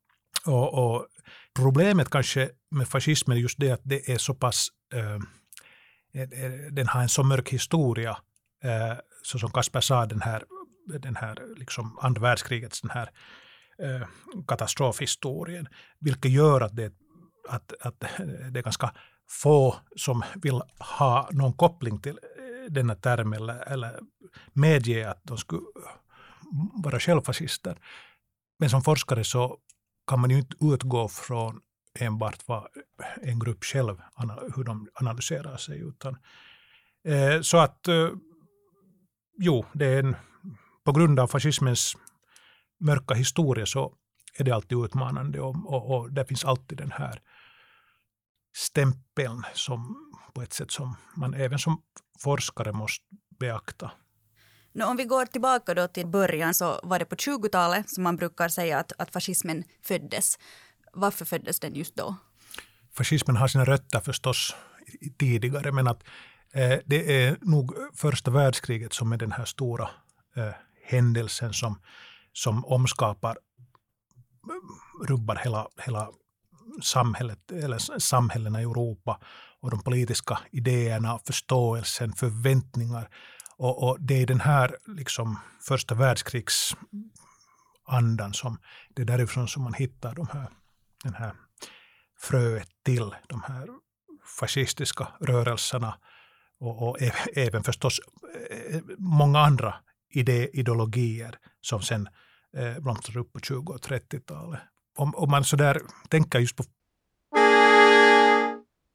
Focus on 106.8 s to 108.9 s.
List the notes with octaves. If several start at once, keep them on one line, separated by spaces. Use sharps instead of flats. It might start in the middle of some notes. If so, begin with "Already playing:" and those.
A#3 D4 G#4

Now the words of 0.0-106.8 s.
Och, och, problemet kanske med fascismen är just det att det är så pass, eh, den har en så mörk historia, eh, så som Kasper sa, den här, den här liksom andra världskrigets den här eh, katastrofhistorien, vilket gör att det, att, att det är ganska få som vill ha någon koppling till eh, denna term eller, eller medge att de skulle vara självfascister. Men som forskare så kan man ju inte utgå från enbart vad en grupp själv, hur de analyserar sig. Utan, eh, så att, eh, jo, det är en, på grund av fascismens mörka historia så är det alltid utmanande och, och, och det finns alltid den här stämpeln som på ett sätt som man även som forskare måste beakta. No, om vi går tillbaka då till början så var det på 20-talet som man brukar säga att, att fascismen föddes. Varför föddes den just då? Fascismen har sina rötter förstås tidigare men att eh, det är nog första världskriget som är den här stora eh, händelsen som, som omskapar, rubbar hela, hela samhället, eller samhällena i Europa och de politiska idéerna, förståelsen, förväntningar. Och, och, det är den här liksom, första världskrigsandan som det är därifrån som man hittar de här, den här fröet till de här fascistiska rörelserna och, och även förstås eh, många andra idéideologier som sen eh, blomstrar upp på 20 och 30-talet. Om, om man så där tänker just på